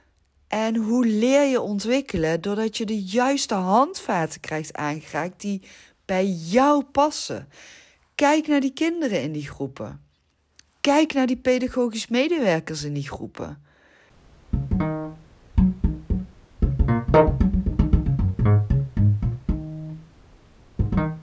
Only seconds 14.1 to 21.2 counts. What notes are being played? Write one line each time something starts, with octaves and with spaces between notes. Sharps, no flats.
C#3
F#3
D#3
F#3
D#3
F#3
C#3
C#3
A#2
C#3
D#3
C#3
F#3
F#3
D#3
D#3
D#3
C#3
F#2
A#2
G#2
C#3
G#2
A#2
D#3
G#2
F#3
D#3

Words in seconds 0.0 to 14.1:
En hoe leer je ontwikkelen? Doordat je de juiste handvaten krijgt aangeraakt die bij jou passen. Kijk naar die kinderen in die groepen. Kijk naar die pedagogisch medewerkers in die groepen.